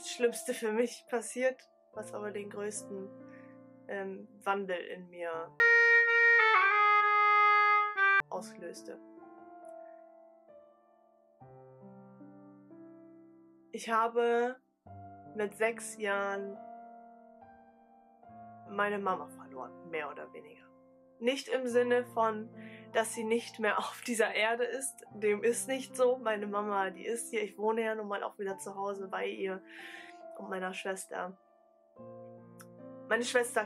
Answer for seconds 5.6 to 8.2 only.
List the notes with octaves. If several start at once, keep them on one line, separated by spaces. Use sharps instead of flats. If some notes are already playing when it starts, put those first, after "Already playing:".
Already playing: A#4
A#4
A4
F#4
G4
G#4
G#4
G4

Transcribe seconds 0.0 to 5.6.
Schlimmste für mich passiert, was aber den größten ähm, Wandel in mir